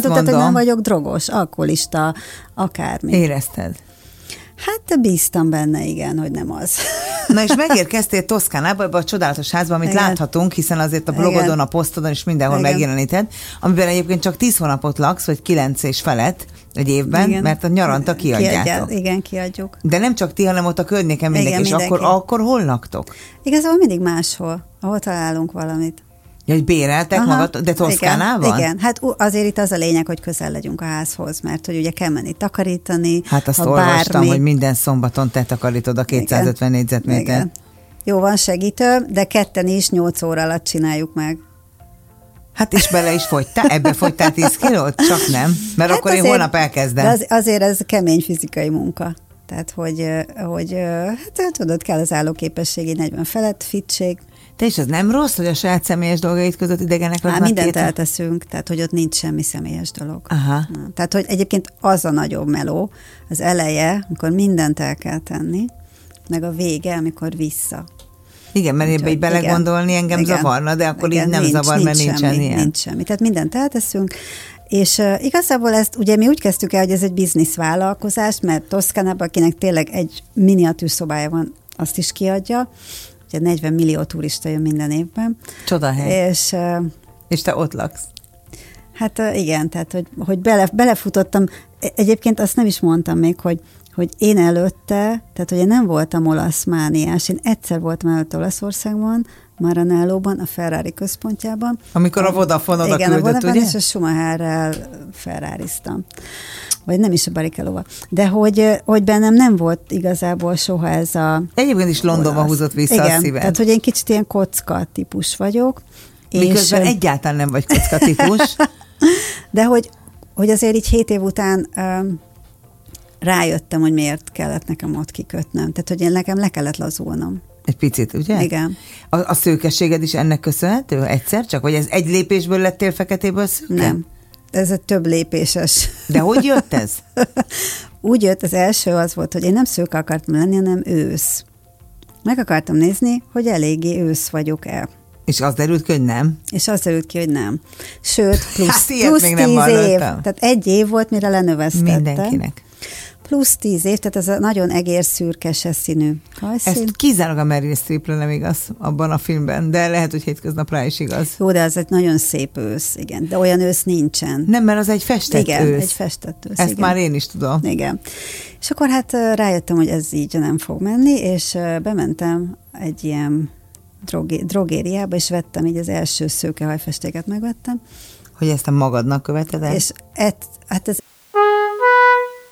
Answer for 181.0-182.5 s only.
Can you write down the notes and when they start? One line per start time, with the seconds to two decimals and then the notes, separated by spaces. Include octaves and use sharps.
181.36 G#4
181.82 B4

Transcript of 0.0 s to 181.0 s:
tudtad, mondom. hogy nem vagyok drogos, alkoholista, akármi? Érezted? Hát bíztam benne, igen, hogy nem az. Na és megérkeztél Toszkánába, ebbe a csodálatos házba, amit igen. láthatunk, hiszen azért a blogodon, igen. a posztodon is mindenhol igen. megjeleníted, amiben egyébként csak 10 hónapot laksz, vagy 9 és felett egy évben, igen. mert a nyaranta kiadjátok. Kiadja, igen, kiadjuk. De nem csak ti, hanem ott a környéken mindenki, igen, és mindenki. akkor, akkor hol laktok? Igazából mindig máshol, ahol találunk valamit. Ja, hogy béreltek Aha, magad, de Toszkánában? Igen, igen, hát azért itt az a lényeg, hogy közel legyünk a házhoz, mert hogy ugye kell menni takarítani. Hát azt olvastam, bármi... hogy minden szombaton te takarítod a 250 igen, négyzetméter. Igen. Jó, van segítő, de ketten is 8 óra alatt csináljuk meg. Hát és bele is fogytál? Ebbe fogytál 10 kilót? Csak nem? Mert hát akkor azért, én holnap elkezdem. De az, azért ez kemény fizikai munka. Tehát, hogy, hogy hát tudod, kell az állóképesség, egy 40 felett, fitség. Te is az nem rossz, hogy a saját személyes dolgait között idegenek laknak? mindent két... elteszünk, tehát hogy ott nincs semmi személyes dolog. Aha. Na, tehát, hogy egyébként az a nagyobb meló, az eleje, amikor mindent el kell tenni, meg a vége, amikor vissza. Igen, mert ebbe így belegondolni igen, engem igen, zavarna, de akkor igen, így nem nincs, zavar, nincs mert nincsen semmi, ilyen. Nincs semmi. Tehát mindent elteszünk, és uh, igazából ezt ugye mi úgy kezdtük el, hogy ez egy bizniszvállalkozás, mert Toszkánában, akinek tényleg egy miniatűr szobája van, azt is kiadja, ugye 40 millió turista jön minden évben. Csodahely. És, És te ott laksz. Hát igen, tehát hogy, hogy bele, belefutottam. E- Egyébként azt nem is mondtam még, hogy hogy én előtte, tehát hogy én nem voltam olasz mániás, én egyszer voltam előtte Olaszországban, Maranellóban, a Ferrari központjában. Amikor a Vodafone oda Igen, a küldött, Vodafone ugye? és a Schumacherrel Ferrariztam. Vagy nem is a Barrichelóval. De hogy, hogy bennem nem volt igazából soha ez a... Egyébként is Londonba húzott vissza Igen, a szíved. tehát hogy én kicsit ilyen kocka típus vagyok. Miközben és, egyáltalán nem vagy kocka típus. De hogy, hogy azért így hét év után rájöttem, hogy miért kellett nekem ott kikötnem. Tehát, hogy én nekem le kellett lazulnom. Egy picit, ugye? Igen. A, a szőkességed is ennek köszönhető? Egyszer csak? Vagy ez egy lépésből lettél feketéből szőke? Nem. Ez egy több lépéses. De hogy jött ez? Úgy jött, az első az volt, hogy én nem szőke akartam lenni, hanem ősz. Meg akartam nézni, hogy eléggé ősz vagyok-e. És az derült ki, hogy nem. És az derült ki, hogy nem. Sőt, plusz, Hát plusz még nem tíz év. hallottam. Tehát egy év volt, mire lenövesztettem. Mindenkinek. Plusz tíz év, tehát ez a nagyon egérszürkes színű hajszín. Ezt kizárólag a Meryl Streepre nem igaz abban a filmben, de lehet, hogy hétköznap rá is igaz. Jó, de az egy nagyon szép ősz, igen. De olyan ősz nincsen. Nem, mert az egy festett igen, ősz. egy festett ősz. Ezt igen. már én is tudom. Igen. És akkor hát rájöttem, hogy ez így nem fog menni, és bementem egy ilyen drogé- drogériába, és vettem így az első szőkehajfestéket megvettem, Hogy ezt a magadnak követed el? és et, hát az